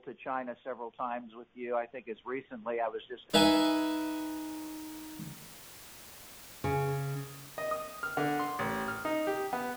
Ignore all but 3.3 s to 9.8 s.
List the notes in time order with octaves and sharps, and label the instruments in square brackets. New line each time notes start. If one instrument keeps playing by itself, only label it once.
[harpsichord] D#4 B4 E5 G#5
[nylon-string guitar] C#3
[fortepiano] D#5
D#6
F6
D3
C6
A1
F6
D#4
G4
B3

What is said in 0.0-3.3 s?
to China several times with you. I think as recently I was just